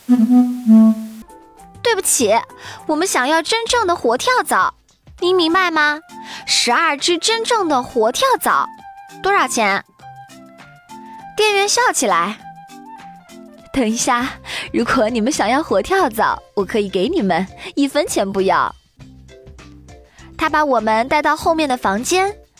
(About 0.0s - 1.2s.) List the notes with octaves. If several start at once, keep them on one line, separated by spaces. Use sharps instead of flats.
B3
A3
B3
A3